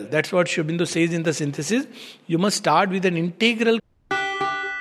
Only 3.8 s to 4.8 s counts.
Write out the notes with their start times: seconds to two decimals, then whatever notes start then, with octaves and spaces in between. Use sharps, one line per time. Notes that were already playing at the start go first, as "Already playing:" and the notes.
4.11 G4 F#6 B6 E7 G7
4.41 G4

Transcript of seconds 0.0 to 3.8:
That's what Sri Aurobindo says in the synthesis. You must start with an integral